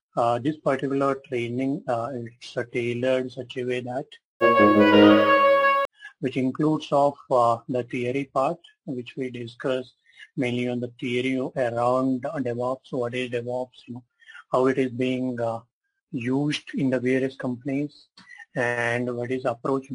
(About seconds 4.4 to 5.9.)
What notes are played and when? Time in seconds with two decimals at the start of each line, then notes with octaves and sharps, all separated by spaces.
4.41 A#2 C#5
4.55 C#5
4.59 G#2
4.75 G#2
4.79 B4
4.92 G#2 A#4
5.03 D#5
5.09 C#5
5.26 C#5
5.43 C#5
5.60 C#5